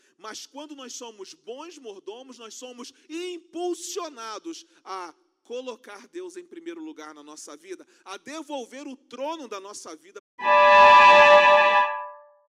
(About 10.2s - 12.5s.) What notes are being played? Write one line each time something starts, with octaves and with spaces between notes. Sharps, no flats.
D5 G#5 A5 B5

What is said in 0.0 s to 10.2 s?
Mas quando nós somos bons mordomos, nós somos impulsionados a colocar Deus em primeiro lugar na nossa vida, a devolver o trono da nossa vida